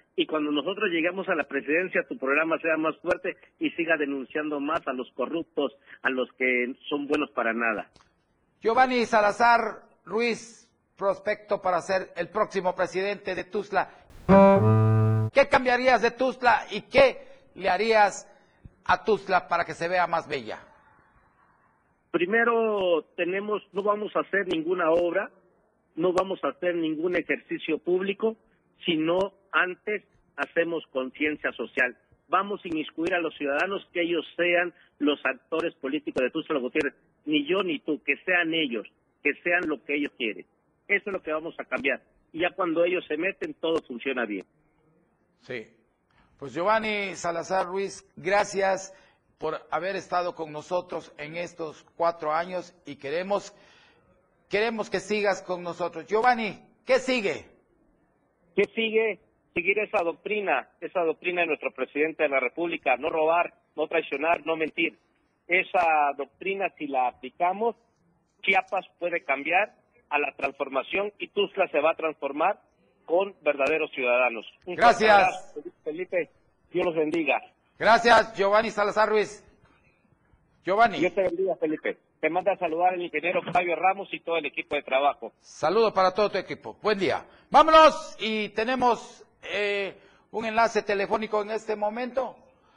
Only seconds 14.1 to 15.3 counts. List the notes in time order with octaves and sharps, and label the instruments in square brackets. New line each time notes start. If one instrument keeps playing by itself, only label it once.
[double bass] G3
A2